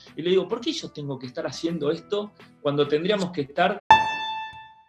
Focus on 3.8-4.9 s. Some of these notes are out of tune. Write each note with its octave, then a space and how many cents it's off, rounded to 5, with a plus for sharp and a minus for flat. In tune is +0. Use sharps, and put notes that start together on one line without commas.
A5 +0